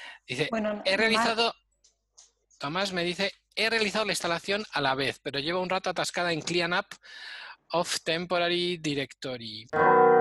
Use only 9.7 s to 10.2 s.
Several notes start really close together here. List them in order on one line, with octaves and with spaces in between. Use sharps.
D#3 B3 F#3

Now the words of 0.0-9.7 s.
dice, Bueno, he realizado... Tomás me dice, he realizado la instalación a la vez, pero llevo un rato atascada en CleanUp of Temporary Directory.